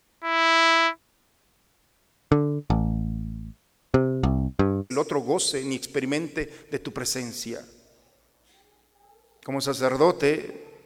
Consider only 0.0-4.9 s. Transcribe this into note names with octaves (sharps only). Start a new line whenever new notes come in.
E4
D3
A1
C3
C2
G2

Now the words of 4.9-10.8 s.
el otro goce ni experimente de tu presencia. Como sacerdote,